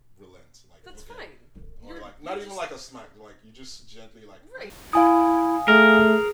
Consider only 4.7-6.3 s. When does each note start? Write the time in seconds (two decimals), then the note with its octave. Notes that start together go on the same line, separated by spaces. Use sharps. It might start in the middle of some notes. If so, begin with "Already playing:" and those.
4.93 E4 F5 G#5 D#6
5.68 A3 G#4 A#4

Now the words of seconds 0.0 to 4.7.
relents, like That's okay. fine. or You're- like not even just- like a smack, like you just gently like Right.